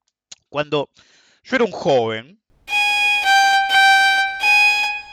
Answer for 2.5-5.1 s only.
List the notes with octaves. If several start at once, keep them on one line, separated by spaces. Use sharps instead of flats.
G#5
G5
G5
G#5